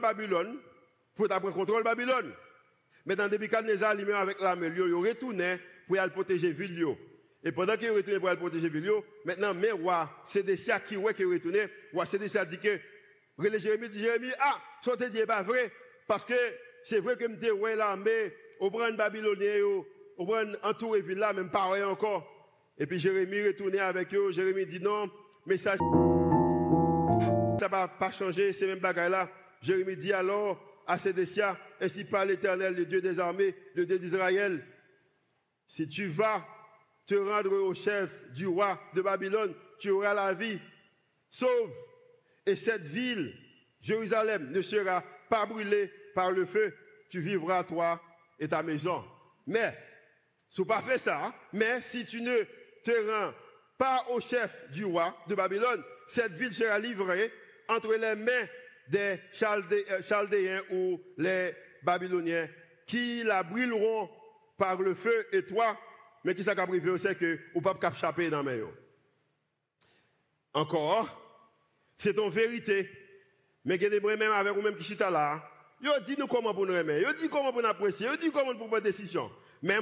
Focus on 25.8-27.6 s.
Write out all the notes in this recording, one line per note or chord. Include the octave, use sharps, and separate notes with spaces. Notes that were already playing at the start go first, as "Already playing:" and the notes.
Already playing: F2 E3 A#5
F2 E3
F2 E3 A5
F2 E3
A2 F3 F5
D5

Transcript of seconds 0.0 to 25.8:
Babylone, pour prendre contrôle de Babylone. Maintenant, depuis Nebuchadnezzar lui-même avec l'armée, il retourné pour aller protéger ville. Et pendant qu'il retourné pour aller protéger ville, maintenant, mais roi, siens qui ouais qui retourné, roi siens dit que, Jérémie dit Jérémie, ah, ça te dit pas vrai, parce que c'est vrai que me ouais l'armée, au prend babylonien, au prend entouré ville là, même pas encore. Et puis Jérémie retourné avec eux, Jérémie dit non, message